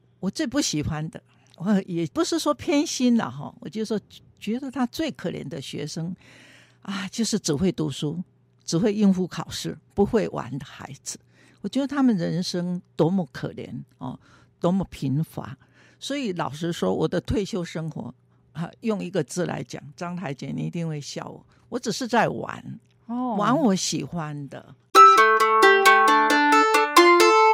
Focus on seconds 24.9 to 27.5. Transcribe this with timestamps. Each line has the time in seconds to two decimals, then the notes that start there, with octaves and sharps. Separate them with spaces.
24.95 G4 E6
25.18 A3
25.40 A3
25.63 G4
25.86 A3
26.08 D4
26.30 D4
26.52 A4
26.74 D4
26.97 F4 C6
27.20 A4